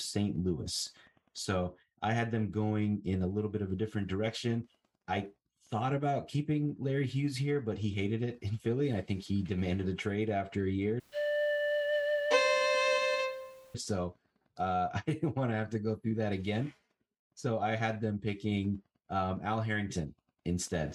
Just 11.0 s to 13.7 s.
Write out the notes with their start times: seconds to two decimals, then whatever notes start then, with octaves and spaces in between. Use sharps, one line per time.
11.13 D5
12.31 C5